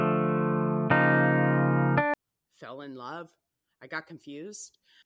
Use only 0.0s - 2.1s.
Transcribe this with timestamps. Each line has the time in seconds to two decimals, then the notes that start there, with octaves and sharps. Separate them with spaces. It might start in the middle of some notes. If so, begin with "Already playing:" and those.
Already playing: D3 F3 A3
0.90 C#3 F3 A#3 D#4
1.98 D4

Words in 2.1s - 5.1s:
fell in love. I got confused.